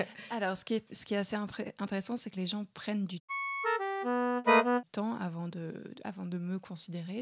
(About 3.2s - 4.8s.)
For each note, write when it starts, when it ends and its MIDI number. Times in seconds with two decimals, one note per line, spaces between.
3.30 3.64 85
3.65 3.76 69
3.65 3.76 70
3.79 4.02 67
4.04 4.38 59
4.47 4.60 57
4.47 4.60 58
4.47 4.60 71
4.47 4.60 75
4.47 4.60 83
4.64 4.77 59